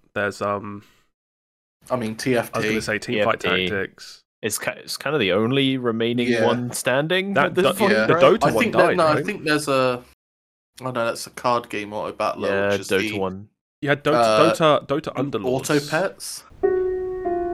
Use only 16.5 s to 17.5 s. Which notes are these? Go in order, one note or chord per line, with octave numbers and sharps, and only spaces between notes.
F#4
F4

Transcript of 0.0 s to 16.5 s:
There's um, I mean TFT. I was going to say Teamfight Tactics. It's it's kind of the only remaining Yeah. one standing. That at this point, yeah. the? Dota I one think died, that, no, I think there's a Oh no, that's a card game auto battler. yeah, which is Dota the one. You had Dota, Uh, Dota, Dota Underlords Auto pets.